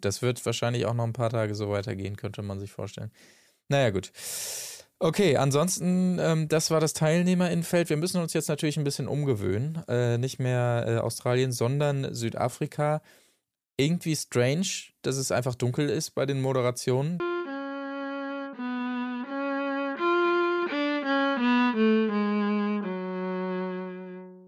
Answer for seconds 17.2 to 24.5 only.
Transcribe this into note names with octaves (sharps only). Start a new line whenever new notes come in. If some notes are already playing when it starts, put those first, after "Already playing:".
Already playing: F4
C#4
B3
C#4
F4
D4
C#4
B3
A3
G#3
F#3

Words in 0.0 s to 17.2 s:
Das wird wahrscheinlich auch noch ein paar Tage so weitergehen, könnte man sich vorstellen. Naja, gut. Okay, ansonsten, ähm, das war das Teilnehmerinnenfeld. Wir müssen uns jetzt natürlich ein bisschen umgewöhnen. Äh, nicht mehr äh, Australien, sondern Südafrika. Irgendwie strange, dass es einfach dunkel ist bei den Moderationen.